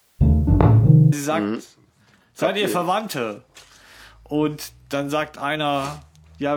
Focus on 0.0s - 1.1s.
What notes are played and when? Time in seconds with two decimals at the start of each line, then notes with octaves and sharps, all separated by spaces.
0.21 D#2 C#3 A3
0.47 G1 F#2 E3 D4
0.64 A2 C#3
0.83 C3 D#3 F3